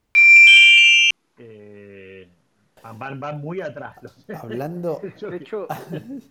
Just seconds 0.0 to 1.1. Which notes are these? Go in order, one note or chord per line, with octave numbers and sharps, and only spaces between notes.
D7
E7
G7
F7
E7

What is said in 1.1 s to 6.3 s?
Eh, van, van muy atrás. Hablando. De hecho,